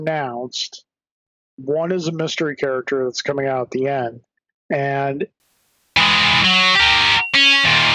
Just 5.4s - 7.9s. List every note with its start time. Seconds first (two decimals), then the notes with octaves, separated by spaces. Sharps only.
5.97 E3 G#3
6.44 F#3
6.75 G4 A#4
7.35 C#4
7.64 D#2 A#2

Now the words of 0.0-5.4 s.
announced one is a mystery character that's coming out at the end. And